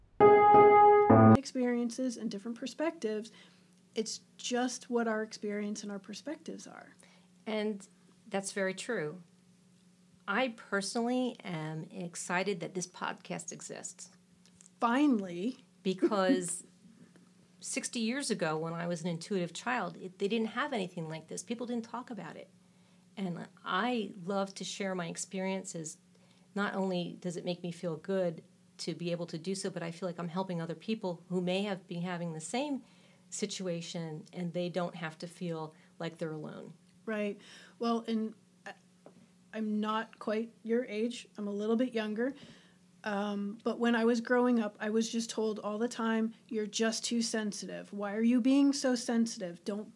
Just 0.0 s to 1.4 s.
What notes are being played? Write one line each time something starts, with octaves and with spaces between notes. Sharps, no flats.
G#4
G#4
A2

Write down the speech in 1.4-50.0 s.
experiences and different perspectives, it's just what our experience and our perspectives are. And that's very true. I personally am excited that this podcast exists. Finally. Because 60 years ago, when I was an intuitive child, it, they didn't have anything like this. People didn't talk about it. And I love to share my experiences. Not only does it make me feel good to be able to do so, but I feel like I'm helping other people who may have been having the same situation and they don't have to feel like they're alone. Right. Well, and I'm not quite your age. I'm a little bit younger. Um, but when I was growing up, I was just told all the time, "You're just too sensitive. Why are you being so sensitive? Don't